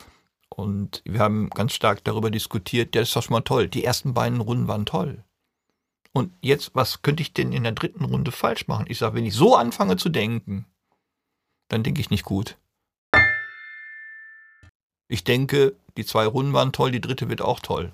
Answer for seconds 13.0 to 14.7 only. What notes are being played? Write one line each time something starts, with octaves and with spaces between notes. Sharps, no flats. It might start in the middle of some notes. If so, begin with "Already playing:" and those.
A6 C7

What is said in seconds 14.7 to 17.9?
Ich denke, die zwei Runden waren toll, die dritte wird auch toll.